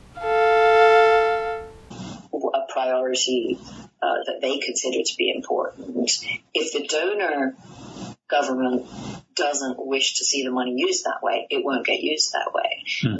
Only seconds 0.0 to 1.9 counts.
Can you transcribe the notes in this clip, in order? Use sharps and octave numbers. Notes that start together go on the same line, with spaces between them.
A4 F5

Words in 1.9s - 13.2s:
a priority uh, that they consider to be important. If the donor government doesn't wish to see the money used that way, it won't get used that way. Mm-hmm.